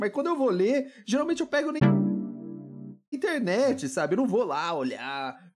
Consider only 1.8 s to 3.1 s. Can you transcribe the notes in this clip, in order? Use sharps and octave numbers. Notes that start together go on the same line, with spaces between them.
C#3 G3 A#3 D4 E4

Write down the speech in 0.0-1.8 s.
mas quando eu vou ler, geralmente eu pego na